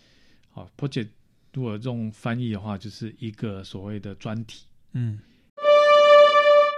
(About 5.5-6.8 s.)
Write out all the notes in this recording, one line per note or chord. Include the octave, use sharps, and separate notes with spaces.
D5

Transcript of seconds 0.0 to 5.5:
好，Project 如果用翻译的话，就是一个所谓的专题，嗯，